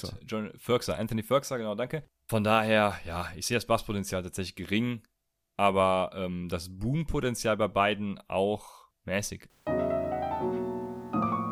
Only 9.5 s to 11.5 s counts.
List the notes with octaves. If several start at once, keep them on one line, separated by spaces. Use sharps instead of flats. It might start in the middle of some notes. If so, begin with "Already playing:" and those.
E2 C#3 F#3 D#5
E5
E5
D#5
F#5
G5
A5
B2 F#3 A#3
A2 F3 A#3 D#6
D6
C#6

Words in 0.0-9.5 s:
Ferkser. John Ferkser, Anthony Ferkser, genau, danke. Von daher, ja, ich sehe das Basspotenzial tatsächlich gering, aber ähm, das Boom-Potenzial bei beiden auch mäßig.